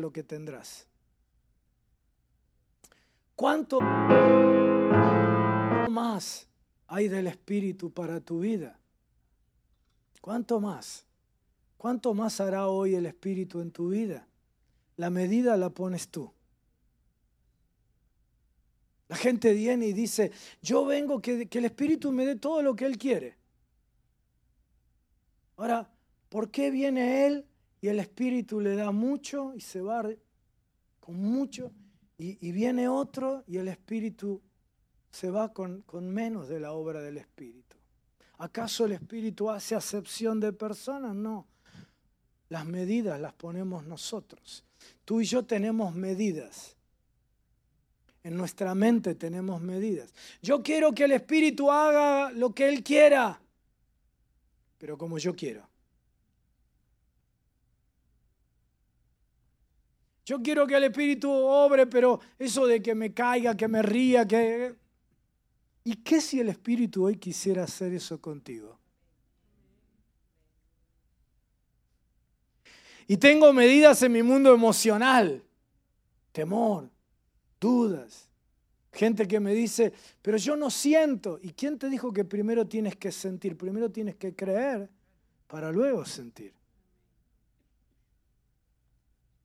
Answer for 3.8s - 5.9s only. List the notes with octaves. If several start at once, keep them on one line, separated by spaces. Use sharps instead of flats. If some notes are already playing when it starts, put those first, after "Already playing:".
Already playing: A2 F3 G#3 C#4 F#4
E3 G#3 C4
A2 F3 G#3
A#3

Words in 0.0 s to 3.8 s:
lo que tendrás. ¿Cuánto